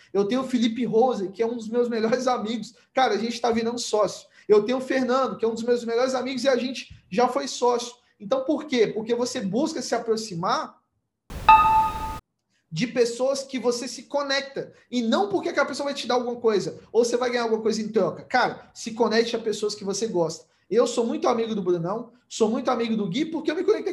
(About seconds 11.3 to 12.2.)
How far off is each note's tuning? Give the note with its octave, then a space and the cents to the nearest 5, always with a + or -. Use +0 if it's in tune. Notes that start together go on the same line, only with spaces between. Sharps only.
A5 +0 D#6 +0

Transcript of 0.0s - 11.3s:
Eu tenho o Felipe Rose, que é um dos meus melhores amigos. Cara, a gente está virando sócio. Eu tenho o Fernando, que é um dos meus melhores amigos e a gente já foi sócio. Então, por quê? Porque você busca se aproximar